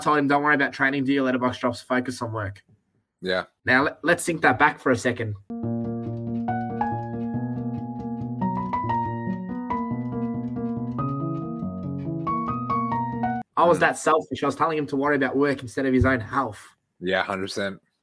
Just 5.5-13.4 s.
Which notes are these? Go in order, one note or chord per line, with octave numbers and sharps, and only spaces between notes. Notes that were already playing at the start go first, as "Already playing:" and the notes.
Already playing: A#3
A#2
A#3
A#2
A#3
A#2 F#5
A#3
G#5
A#2
A#3
B2
A#3
B2
A#3
B2
F#3 A#5
B5
B3
B5
A#2
A#5
A#2
F#3
B3
A#3 B5
B2
A#3
B2
A#3
B2
C#3 D#6
E3
A#3
F#2
C#3
E3
A#3 C#6
B2 D#6
A#3 C#6
B2 A#5
A#3
F#5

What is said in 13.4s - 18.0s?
I was Mm. that selfish. I was telling him to worry about work instead of his own health, Yeah. Hundred percent.